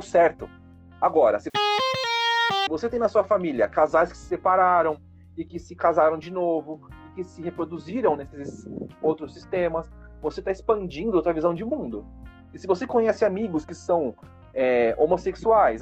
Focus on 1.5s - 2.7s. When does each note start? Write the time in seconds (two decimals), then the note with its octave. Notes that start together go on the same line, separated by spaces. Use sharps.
1.55 G#4
1.79 C5
1.94 C5
2.04 A#4
2.51 G4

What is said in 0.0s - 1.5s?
o certo. Agora, se